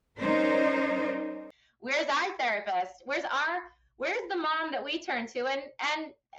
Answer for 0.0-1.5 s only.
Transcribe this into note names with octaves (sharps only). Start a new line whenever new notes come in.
G3 C#4 D#4 A#4 C5 D5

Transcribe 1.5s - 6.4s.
Where's our therapist? Where's our where's the mom that we turn to? And and